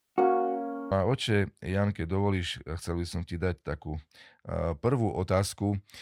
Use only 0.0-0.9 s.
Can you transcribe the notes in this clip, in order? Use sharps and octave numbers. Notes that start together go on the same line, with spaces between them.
A#3 C#4 F#4